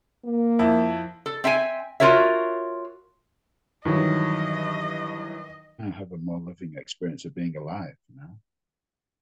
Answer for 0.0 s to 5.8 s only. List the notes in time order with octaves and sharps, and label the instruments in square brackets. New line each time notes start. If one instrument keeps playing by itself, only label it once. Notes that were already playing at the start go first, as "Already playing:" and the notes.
[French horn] A#3
[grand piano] F2 E4 A5
[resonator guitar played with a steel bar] A4
C4 E5 G5 G#5
F4 F#4 A#4 C#5 E5
[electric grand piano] G2 E3 F#3 [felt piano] D#3 [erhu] D#5